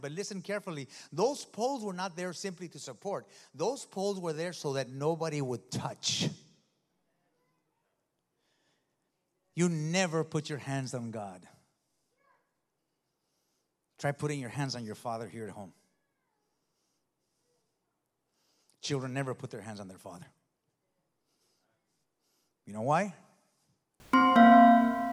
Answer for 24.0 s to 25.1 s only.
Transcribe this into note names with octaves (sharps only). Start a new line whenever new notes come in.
C4 C6
A#3 F5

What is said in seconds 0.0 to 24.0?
But listen carefully, those poles were not there simply to support, those poles were there so that nobody would touch You never put your hands on God. Try putting your hands on your father here at home. Children never put their hands on their father. You know why?